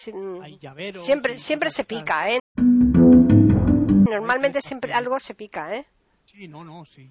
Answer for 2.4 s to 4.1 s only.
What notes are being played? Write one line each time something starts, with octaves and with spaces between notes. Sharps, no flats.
B3
C2
E2
C#4
G#2
E1
D4
G2